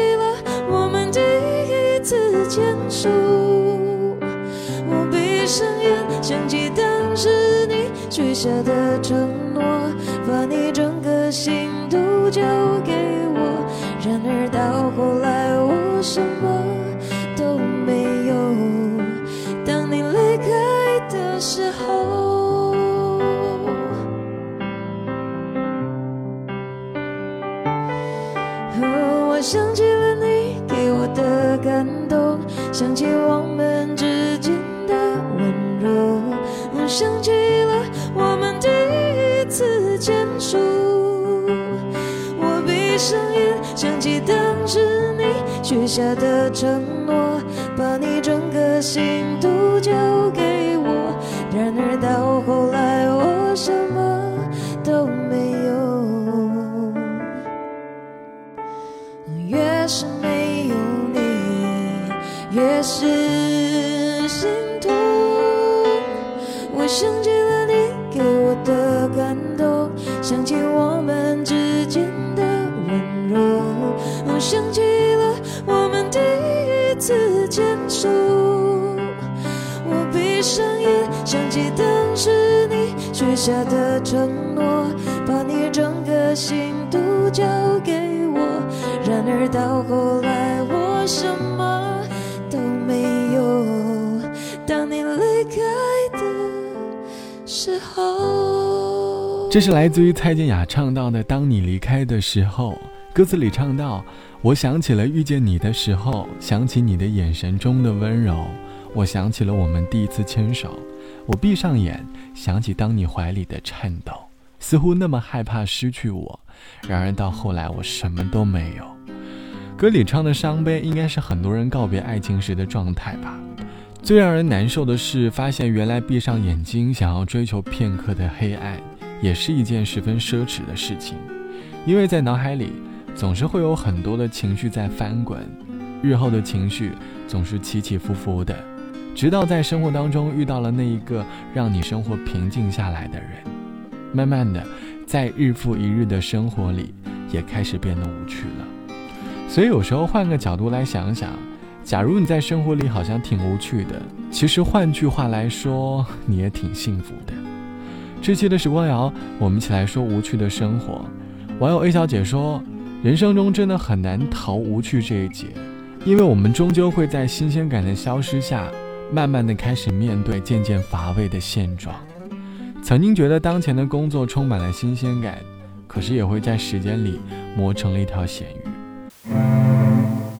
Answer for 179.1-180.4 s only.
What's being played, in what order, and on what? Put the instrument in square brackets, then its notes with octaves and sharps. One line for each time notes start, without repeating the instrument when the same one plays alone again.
[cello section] A2 C3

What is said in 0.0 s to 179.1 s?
了我们第一次牵手。我闭上眼，想起当时你许下的承诺，把你整个心都交给我。然而到后来，我什么想起了你给我的感动，想起我们之间的温柔，我想起了我们第一次牵手。我闭上眼，想起当时你许下的承诺，把你整个心都交给我。然而到后来，我什么是心痛。我想起了你给我的感动，想起我们之间的温柔，我想起了我们第一次牵手。我闭上眼，想起当时你许下的承诺，把你整个心都交给我。然而到后来，我什么这是来自于蔡健雅唱到的《当你离开的时候》。歌词里唱到：“我想起了遇见你的时候，想起你的眼神中的温柔。我想起了我们第一次牵手。我闭上眼，想起当你怀里的颤抖，似乎那么害怕失去我。然而到后来，我什么都没有。”歌里唱的伤悲，应该是很多人告别爱情时的状态吧。最让人难受的是，发现原来闭上眼睛想要追求片刻的黑暗，也是一件十分奢侈的事情，因为在脑海里。总是会有很多的情绪在翻滚，日后的情绪总是起起伏伏的，直到在生活当中遇到了那一个让你生活平静下来的人，慢慢的，在日复一日的生活里，也开始变得无趣了。所以有时候换个角度来想想，假如你在生活里好像挺无趣的，其实换句话来说，你也挺幸福的。这期的时光谣，我们一起来说无趣的生活。网友 A 小姐说。人生中真的很难逃无趣这一劫，因为我们终究会在新鲜感的消失下，慢慢的开始面对渐渐乏味的现状。曾经觉得当前的工作充满了新鲜感，可是也会在时间里磨成了一条咸鱼。